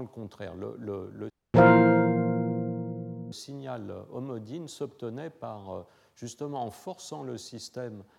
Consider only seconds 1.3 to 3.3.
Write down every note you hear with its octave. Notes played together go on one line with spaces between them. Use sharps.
A#2 E3 F3 A#4 C5 F5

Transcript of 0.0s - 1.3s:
le contraire. Le,